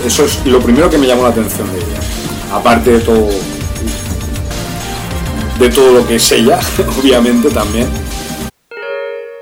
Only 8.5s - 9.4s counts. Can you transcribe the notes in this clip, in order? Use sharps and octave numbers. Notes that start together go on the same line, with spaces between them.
A#4
G#4
C#5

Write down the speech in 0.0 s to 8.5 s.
Eso es lo primero que me llamó la atención de ella. Aparte de todo de todo lo que es ella, obviamente también.